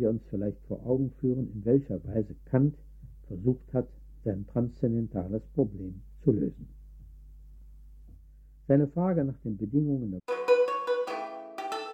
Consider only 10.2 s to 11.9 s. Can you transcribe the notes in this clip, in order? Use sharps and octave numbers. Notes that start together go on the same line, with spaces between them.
D3 F#3 B3 B4
B4
C#5
B4
C#3 E3 A3 G4
G4
A4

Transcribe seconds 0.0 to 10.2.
wir uns vielleicht vor Augen führen, in welcher Weise Kant versucht hat, sein transzendentales Problem zu lösen. Seine Frage nach den Bedingungen der